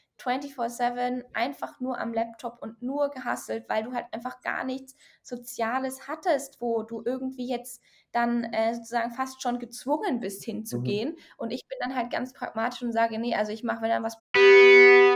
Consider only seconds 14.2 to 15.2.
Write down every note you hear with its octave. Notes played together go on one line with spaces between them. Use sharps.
B3 G4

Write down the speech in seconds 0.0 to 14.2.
24-7 einfach nur am Laptop und nur gehasselt, weil du halt einfach gar nichts Soziales hattest, wo du irgendwie jetzt dann äh, sozusagen fast schon gezwungen bist hinzugehen. Mhm. Und ich bin dann halt ganz pragmatisch und sage, nee, also ich mache dann was